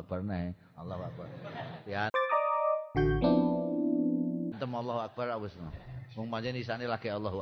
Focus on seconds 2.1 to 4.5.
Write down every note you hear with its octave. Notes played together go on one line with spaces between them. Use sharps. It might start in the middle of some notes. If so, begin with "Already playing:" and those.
C5 D6 A6
D5 D#5 A#5 D6 D#6
A1 D3 F#4 G6
F3 B3 C4 D4 E4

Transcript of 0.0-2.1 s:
Akbar ne. Allahu Akbar. Ya